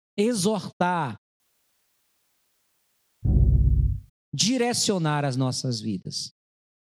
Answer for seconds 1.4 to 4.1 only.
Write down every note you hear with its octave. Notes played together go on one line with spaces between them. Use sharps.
G1 C2 B2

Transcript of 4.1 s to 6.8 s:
direcionar as nossas vidas.